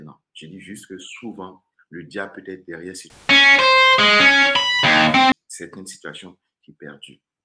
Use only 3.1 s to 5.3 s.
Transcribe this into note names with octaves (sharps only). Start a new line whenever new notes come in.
C#4
C5
G#3
C#4
B5
D#2
C4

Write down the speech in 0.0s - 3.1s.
Non. Je dis juste que souvent, le diable peut être derrière